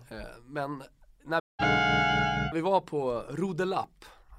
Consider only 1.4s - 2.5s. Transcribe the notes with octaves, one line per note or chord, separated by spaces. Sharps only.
B1 D3 G#3 F5 F#5 G#5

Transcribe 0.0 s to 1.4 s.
Eh, Men när